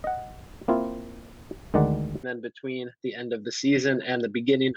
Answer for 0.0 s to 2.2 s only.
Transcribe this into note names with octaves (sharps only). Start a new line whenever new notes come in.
D#5 F#5
A#3 C4 E4 F4
D2 D#3 G#3 D5 F#5